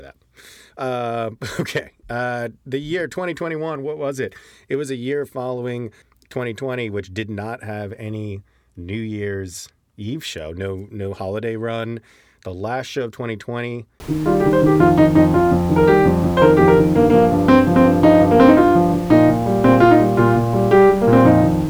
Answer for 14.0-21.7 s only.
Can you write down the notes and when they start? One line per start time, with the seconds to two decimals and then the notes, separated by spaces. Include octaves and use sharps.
14.08 D#3
14.26 G3 F4
14.40 G4
14.45 D#3
14.53 C5
14.62 D#3 G4
14.79 F2 F4
14.98 D#3 D#4
15.15 F2 D#4
15.34 F2 F4
15.51 F2
15.69 D#3
15.76 A#4
15.87 G3 G4
16.05 F2
16.23 F2
16.37 C5
16.41 D#3 A#4
16.57 F2 G4
16.68 A#4
16.78 D#3
16.95 G2 A#3
17.10 F3 A#3
17.31 G2
17.48 G2 C4
17.67 F3
17.76 C4
17.84 G2
18.03 F3 D#4
18.20 G2
18.31 A#3
18.38 G2 C4
18.48 D#4
18.56 G2 F4
18.75 F3
18.93 F3
19.10 A#2 D#4
19.28 A#2
19.46 G3
19.64 A#2 C4
19.80 A#2 F4
19.91 D#4
20.00 G3
20.17 A#2 F4
20.35 A#2
20.53 G3
20.71 G3 G4
20.89 G3
21.01 A#3
21.07 A#2
21.13 C4
21.25 F2 D#4
21.43 D#3